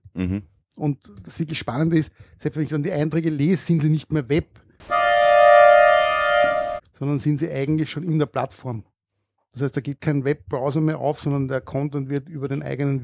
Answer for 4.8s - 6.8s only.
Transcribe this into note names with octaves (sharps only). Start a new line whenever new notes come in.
D5 D#5 F5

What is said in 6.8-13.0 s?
sondern sind sie eigentlich schon in der Plattform. Das heißt, da geht kein Webbrowser mehr auf, sondern der Content wird über den eigenen